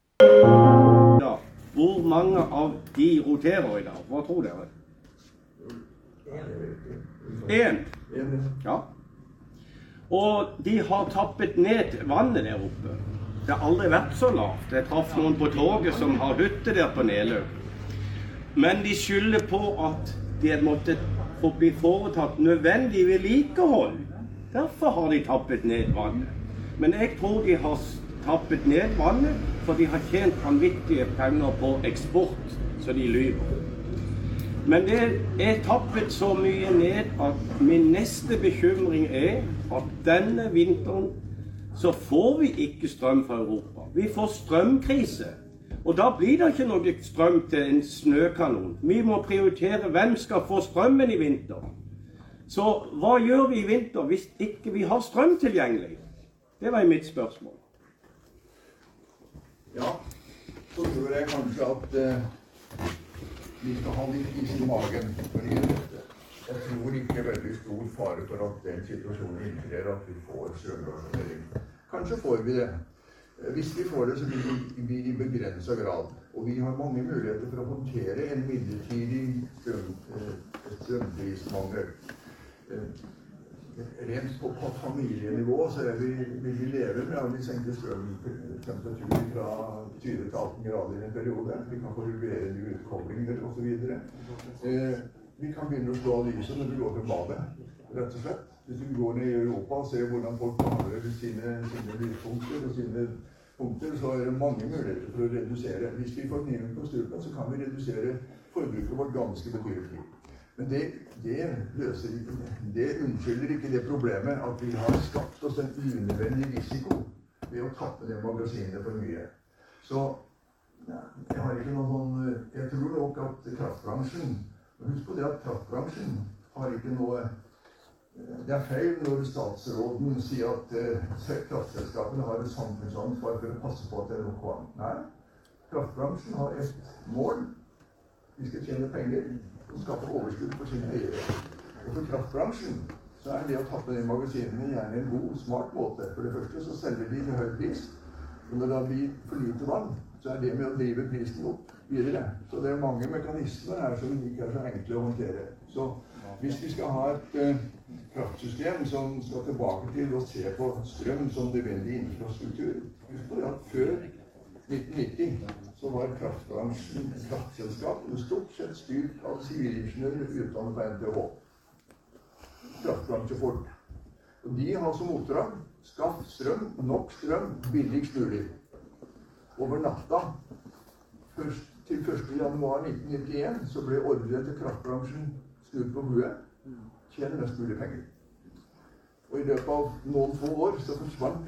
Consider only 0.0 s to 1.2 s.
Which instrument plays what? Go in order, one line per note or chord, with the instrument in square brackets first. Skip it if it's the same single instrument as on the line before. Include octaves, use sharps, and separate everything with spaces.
[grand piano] G#3 [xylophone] C5
[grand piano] A#2
C4
A#2